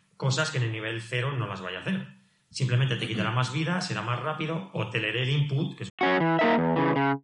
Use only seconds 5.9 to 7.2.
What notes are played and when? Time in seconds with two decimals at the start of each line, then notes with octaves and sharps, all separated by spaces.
6.01 F#3 C#4 F#4
6.20 E3
6.39 A#3 D#4 A#4 E5
6.58 E2
6.76 C#3 E3
6.96 C#3